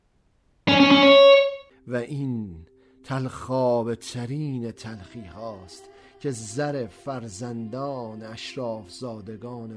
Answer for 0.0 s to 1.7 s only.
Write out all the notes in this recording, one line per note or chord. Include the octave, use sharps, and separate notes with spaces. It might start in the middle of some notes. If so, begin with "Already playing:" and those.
C#4
C#4
C#4
C#5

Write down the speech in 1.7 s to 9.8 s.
و این تلخاب ترین تلخی هاست که زر فرزندان اشراف زادگان